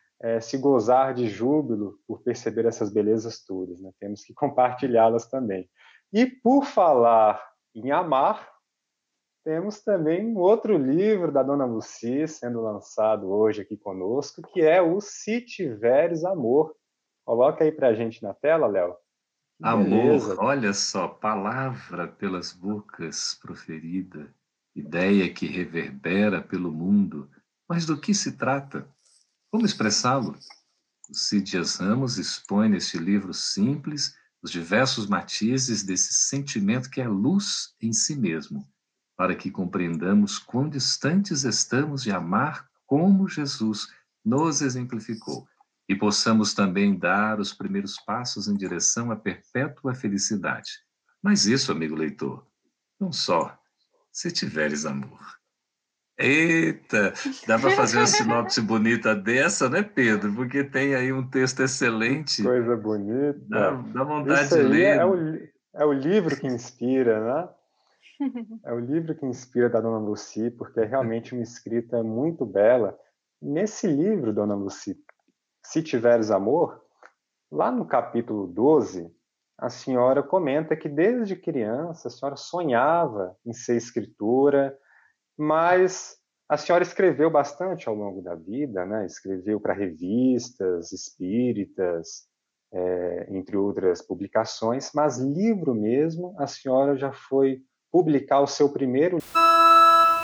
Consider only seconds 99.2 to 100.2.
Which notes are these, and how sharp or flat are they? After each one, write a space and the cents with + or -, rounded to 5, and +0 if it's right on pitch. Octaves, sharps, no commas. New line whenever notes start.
E4 +20 E6 +0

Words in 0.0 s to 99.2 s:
é, se gozar de júbilo por perceber essas belezas todas, né? Temos que compartilhá-las também. E por falar em amar, temos também um outro livro da Dona Lucy sendo lançado hoje aqui conosco, que é o Se Tiveres Amor. Coloca aí para a gente na tela, Léo. Amor, olha só, palavra pelas bocas proferida, ideia que reverbera pelo mundo. Mas do que se trata? Como expressá-lo? O Cid Ramos expõe neste livro simples os diversos matizes desse sentimento que é luz em si mesmo, para que compreendamos quão distantes estamos de amar como Jesus nos exemplificou e possamos também dar os primeiros passos em direção à perpétua felicidade. Mas isso, amigo leitor, não só se tiveres amor. Eita, dá para fazer uma sinopse bonita dessa, né, Pedro? Porque tem aí um texto excelente. Coisa bonita. Dá, dá vontade Isso de ler. É o, é o livro que inspira, né? É o livro que inspira da Dona Lucy, porque é realmente uma escrita muito bela. Nesse livro, Dona Lucy, se tiveres amor, lá no capítulo 12, a senhora comenta que desde criança a senhora sonhava em ser escritora, mas a senhora escreveu bastante ao longo da vida, né? escreveu para revistas espíritas, é, entre outras publicações, mas livro mesmo, a senhora já foi publicar o seu primeiro